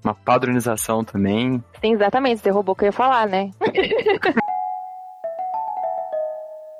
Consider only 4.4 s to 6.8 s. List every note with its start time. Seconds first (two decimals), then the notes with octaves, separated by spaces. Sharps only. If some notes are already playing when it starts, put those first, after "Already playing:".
Already playing: G#5
4.48 F#5
5.24 E5
5.39 F#5
5.54 A5
5.68 G#5
5.77 F#5
5.83 E5
5.98 E5
6.13 D#5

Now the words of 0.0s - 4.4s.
Uma padronização também. Sim, exatamente, você roubou o que eu ia falar, né?